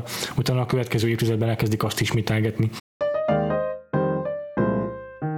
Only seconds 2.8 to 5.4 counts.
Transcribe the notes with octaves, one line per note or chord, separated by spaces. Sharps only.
D5
D#5
D#2 D#3 G#3 D5 F5
C5 D#5
F2 D#3 G3 C5
D5
C2 A#2 F3 G#3 C5
D#3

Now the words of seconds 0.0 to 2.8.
a, utána a következő évtizedben elkezdik azt ismételgetni.